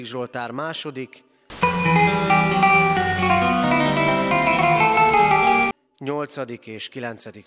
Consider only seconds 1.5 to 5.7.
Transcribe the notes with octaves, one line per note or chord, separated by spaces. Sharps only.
F2 B4
E3
G#4
G3
E2 G4
F#3
G4
E2
F#2 F#4
F#3 F#4
F4
B3
D2 D#4
E4
D#4
G3
E4
C4
D#2 F4
E4
E3
F#4
F4
A3 A4
D#2 A4
G#4
G3
G4
A#3 G4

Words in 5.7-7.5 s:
8. és 9.